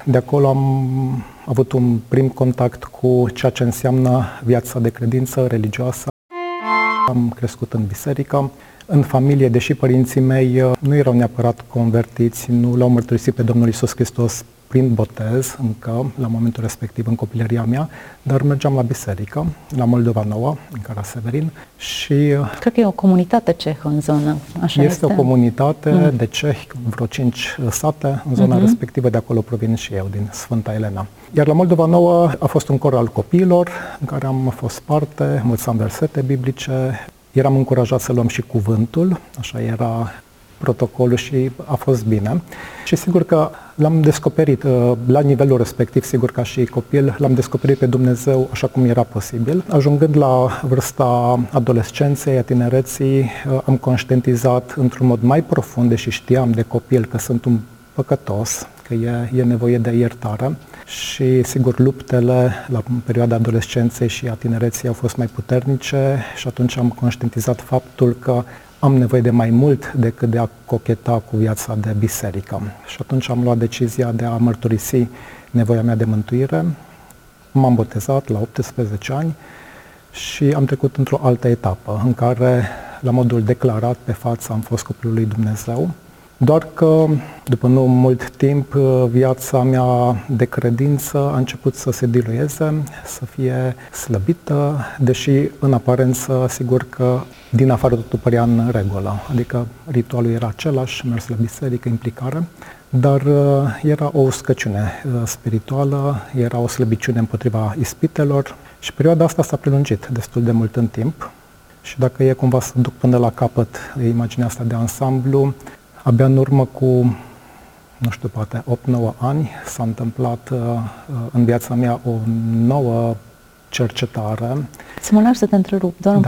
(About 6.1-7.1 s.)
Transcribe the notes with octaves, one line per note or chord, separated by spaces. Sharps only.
F4
A3 C6